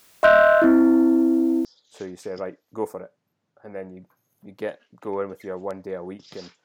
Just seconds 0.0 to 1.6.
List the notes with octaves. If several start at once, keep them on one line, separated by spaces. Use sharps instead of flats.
D#5 E5 C6 E6 F#6 G6
C4 E4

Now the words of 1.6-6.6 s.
So you say, right, go for it. And then you, you get going with your one day a week and,